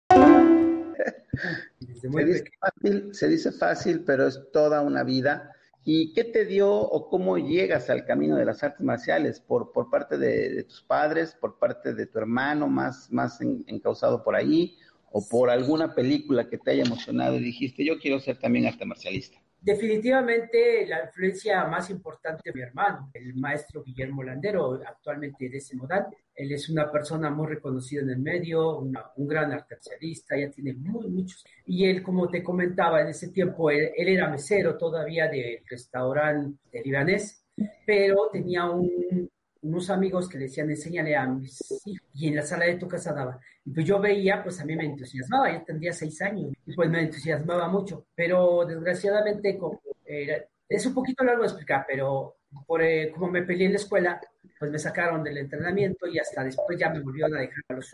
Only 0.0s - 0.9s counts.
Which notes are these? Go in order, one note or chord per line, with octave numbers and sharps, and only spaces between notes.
F#4
C4
D4
E4